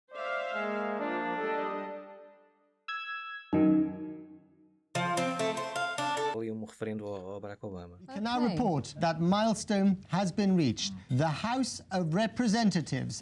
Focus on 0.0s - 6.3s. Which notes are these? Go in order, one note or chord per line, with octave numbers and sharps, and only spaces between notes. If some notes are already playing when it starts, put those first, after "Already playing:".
C5 D5 E5 F5
G#3 A#3
F3 D4
G3 A4 D#5
E6 G#6
F#2 D#3 D#4
F3
C4
A3
C5
F5
D4
A4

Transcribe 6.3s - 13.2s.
ali um referendo ao, ao Barack Obama. can now report that milestone has been reached. The House of Representatives